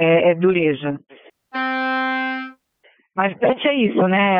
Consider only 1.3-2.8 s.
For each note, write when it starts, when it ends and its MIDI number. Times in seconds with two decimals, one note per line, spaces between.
1.54 2.43 60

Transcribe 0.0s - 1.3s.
é, é dureza.